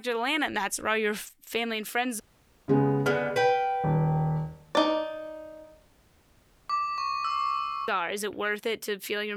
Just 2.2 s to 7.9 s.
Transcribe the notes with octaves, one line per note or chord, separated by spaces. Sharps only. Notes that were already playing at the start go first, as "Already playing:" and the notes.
C#3 G#3 B3
D3 G#3 B3 F6
B4 G5
D#1
D#4 D5
D6
C#6
E6